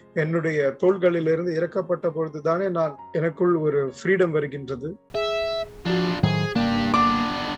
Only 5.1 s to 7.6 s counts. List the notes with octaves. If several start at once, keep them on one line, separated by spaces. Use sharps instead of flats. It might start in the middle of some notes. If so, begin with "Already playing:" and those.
G#4 E5
F3 D4 F4 F#4
A2 D#3 F#3 G#4 C5
G#1 C#3 A#3 D4 G4
B3 D4 D6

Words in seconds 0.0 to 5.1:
என்னுடைய தோள்களிலிருந்து இறக்கப்பட்ட பொழுதுதானே நான் எனக்குள் ஒரு ஃப்ரீடம் வருகின்றது.